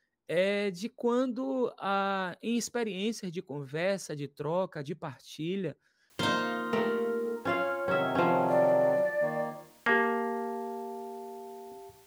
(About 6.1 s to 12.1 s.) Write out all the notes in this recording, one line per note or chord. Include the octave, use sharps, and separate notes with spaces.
A#3 D#4 F4 C5
A3 G4 A#4
C#4 F4 C#5 F5
C3 D#3 F#3 C#4 E5
F3 C#4
D5
D#3 A#3
A#3 G4 F5 A5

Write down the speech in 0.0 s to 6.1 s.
é de quando, a, em experiências de conversa, de troca, de partilha,